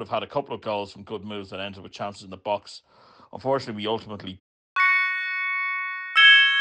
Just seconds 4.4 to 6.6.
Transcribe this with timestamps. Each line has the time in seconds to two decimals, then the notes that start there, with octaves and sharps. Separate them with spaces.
4.76 C#6 F#6 A#6 C#7
6.16 E6 G#6 C#7 E7 G7